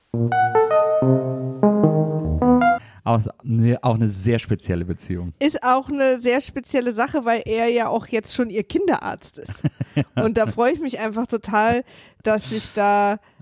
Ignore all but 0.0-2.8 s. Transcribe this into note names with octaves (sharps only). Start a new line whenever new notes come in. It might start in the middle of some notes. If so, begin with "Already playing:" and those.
A#2
F#5
A4
D#5
C3
G#3
D#3
D#2
B3
F5